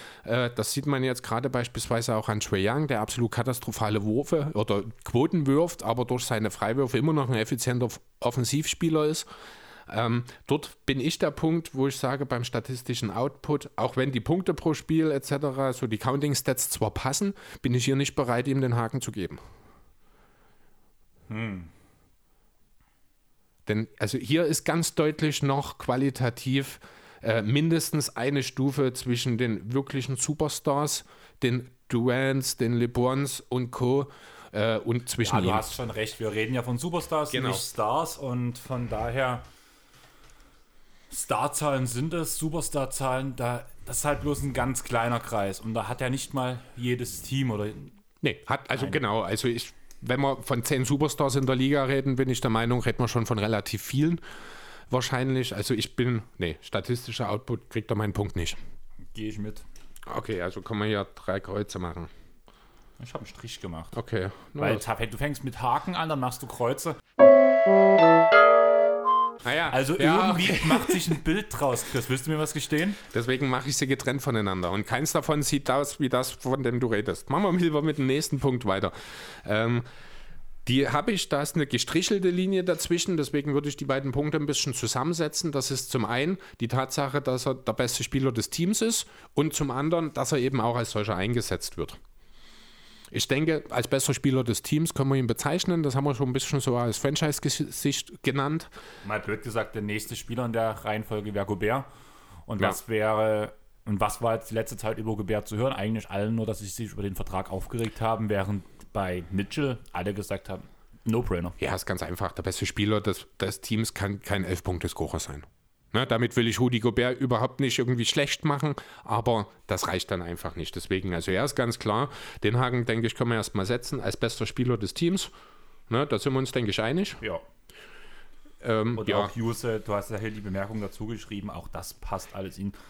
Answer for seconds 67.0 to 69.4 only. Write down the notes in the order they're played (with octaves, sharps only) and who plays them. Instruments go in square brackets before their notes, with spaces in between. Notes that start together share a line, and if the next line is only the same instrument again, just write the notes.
[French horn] C4 [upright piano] C#5 [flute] E5
[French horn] G3
[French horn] E3 [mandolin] A5 E6
[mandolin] A#3 G#4 F6 [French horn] D5
[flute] C6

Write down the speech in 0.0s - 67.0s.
Äh, das sieht man jetzt gerade beispielsweise auch an Trae Young, der absolut katastrophale Würfe oder Quoten wirft, aber durch seine Freiwürfe immer noch ein effizienter Offensivspieler ist. Ähm, dort bin ich der Punkt, wo ich sage, beim statistischen Output, auch wenn die Punkte pro Spiel etc., so die Counting-Stats zwar passen, bin ich hier nicht bereit, ihm den Haken zu geben. Denn also hier ist ganz deutlich noch qualitativ äh, mindestens eine Stufe zwischen den wirklichen Superstars, den Durants, den LeBrons und Co. Äh, und zwischen Ja, du ihnen. hast schon recht. Wir reden ja von Superstars, Genau. nicht Stars. Und von daher, Starzahlen sind es, Superstarzahlen, da, das ist halt bloß ein ganz kleiner Kreis. Und da hat ja nicht mal jedes Team oder Nee, hat, also genau, also ich, wenn wir von zehn Superstars in der Liga reden, bin ich der Meinung, reden wir schon von relativ vielen wahrscheinlich. Also ich bin, nee, statistischer Output kriegt er meinen Punkt nicht. gehe ich mit. Okay, also kann man hier drei Kreuze machen. Ich habe einen Strich gemacht. Okay. Weil du fängst mit Haken an, dann machst du Kreuze.